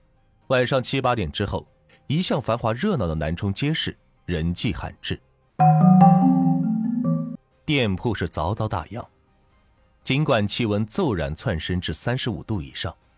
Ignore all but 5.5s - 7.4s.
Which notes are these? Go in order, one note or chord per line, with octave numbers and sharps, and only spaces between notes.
D#3 F#5
F#3
E3 G5
C4
E3
A3
B3
E3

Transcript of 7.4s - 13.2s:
店铺是早早打烊。尽管气温骤然窜升至三十五度以上，